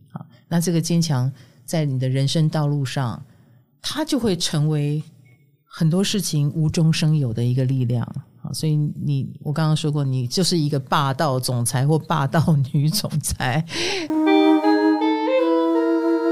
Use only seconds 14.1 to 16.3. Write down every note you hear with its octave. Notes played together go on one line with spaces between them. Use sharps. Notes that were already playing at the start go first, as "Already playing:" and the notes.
Already playing: D#4
G4
G#4
A4
C5
E4 B4
A#4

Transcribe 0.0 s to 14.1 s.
啊！那这个坚强在你的人生道路上，它就会成为很多事情无中生有的一个力量啊！所以你，我刚刚说过，你就是一个霸道总裁或霸道女总裁，